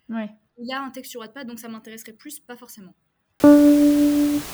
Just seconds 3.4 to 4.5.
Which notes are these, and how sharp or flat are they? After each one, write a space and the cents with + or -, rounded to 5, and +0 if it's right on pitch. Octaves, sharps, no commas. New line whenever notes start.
D4 -10